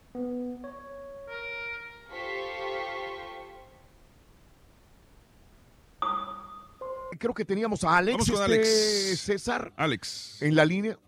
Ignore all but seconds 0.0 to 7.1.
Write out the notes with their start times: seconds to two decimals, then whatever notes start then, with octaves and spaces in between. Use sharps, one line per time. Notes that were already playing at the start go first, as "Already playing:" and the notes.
0.15 B3
0.64 C#5
1.28 A#4
2.10 F4 G4 A4 C5 C#6 B6
6.02 D#6
6.81 C5 C6